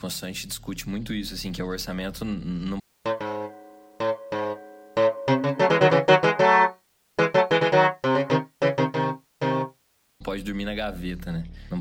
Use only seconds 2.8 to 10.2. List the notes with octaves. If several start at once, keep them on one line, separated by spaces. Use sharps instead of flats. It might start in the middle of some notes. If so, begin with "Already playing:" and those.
A2
G#2
A2
G#2
A2
C3
C#3
F#3 A3
E3 G#3
D#3 F#3
C#3 E3
D#3 F#3
E3 G#3
F#3 A3
E3 G#3
F#3 A3
E3 G#3
E3 G#3
D#3 F#3
C3
C#3
C3 D#3
C#3 E3
C3 D#3
C3 D#3
C3 D#3